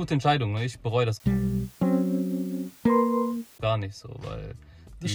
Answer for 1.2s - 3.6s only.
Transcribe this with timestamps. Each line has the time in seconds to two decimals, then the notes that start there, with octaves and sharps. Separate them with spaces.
1.26 B1 G3
1.81 F#3 C4 C#4
2.85 A#3 A#4 B4 C6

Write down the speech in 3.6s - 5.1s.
gar nicht so, weil Das die-